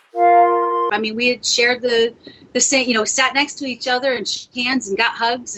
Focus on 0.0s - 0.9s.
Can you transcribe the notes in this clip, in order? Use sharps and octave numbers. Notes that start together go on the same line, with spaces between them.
F4 A#4 F5
A#5
C6
F4 A#4